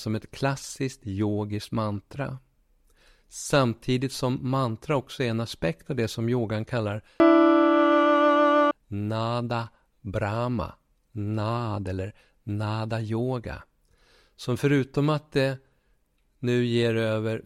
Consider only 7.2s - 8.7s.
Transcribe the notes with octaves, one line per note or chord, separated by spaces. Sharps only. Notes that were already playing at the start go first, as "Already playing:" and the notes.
Already playing: D4 E4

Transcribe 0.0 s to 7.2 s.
som ett klassiskt yogiskt mantra. Samtidigt som mantra också är en aspekt av det som yogan kallar